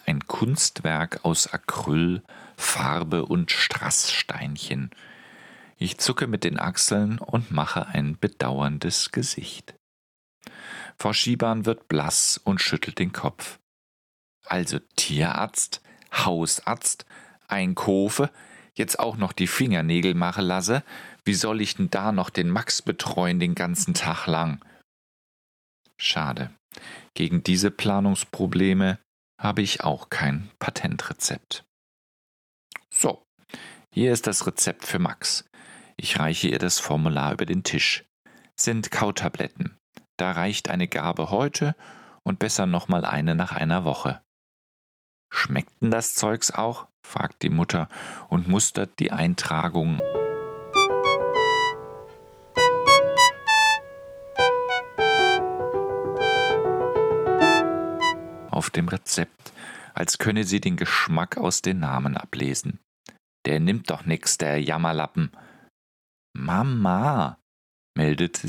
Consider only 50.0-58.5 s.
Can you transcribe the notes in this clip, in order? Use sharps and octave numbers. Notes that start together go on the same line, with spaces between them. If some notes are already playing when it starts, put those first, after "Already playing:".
Already playing: C#5
A4
G4 D6
B4
C#5 C#6
B4
A4 B5
B4 B5
C#5 C#6
B5
A5
B4 G5
F#5
A4 G5
F#4
F#4
B4
G4
B4
G4
B4
A4 G5
B4
A4
F#4
B4
A4
A4
F#4
E4 A5
B5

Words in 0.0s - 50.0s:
ein Kunstwerk aus Acryl, Farbe und Strasssteinchen. Ich zucke mit den Achseln und mache ein bedauerndes Gesicht. Frau Schiebahn wird blass und schüttelt den Kopf. Also Tierarzt, Hausarzt, ein Kofe, jetzt auch noch die Fingernägel machen lasse, wie soll ich denn da noch den Max betreuen den ganzen Tag lang? Schade. Gegen diese Planungsprobleme habe ich auch kein Patentrezept. So, hier ist das Rezept für Max. Ich reiche ihr das Formular über den Tisch. Sind Kautabletten. Da reicht eine Gabe heute und besser nochmal eine nach einer Woche. Schmeckt denn das Zeugs auch? Fragt die Mutter und mustert die Eintragungen